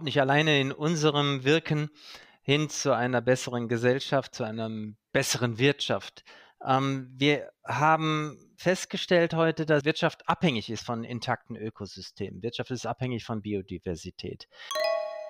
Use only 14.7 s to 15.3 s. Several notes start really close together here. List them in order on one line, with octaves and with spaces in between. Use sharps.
C#6 D#5 E5 G#5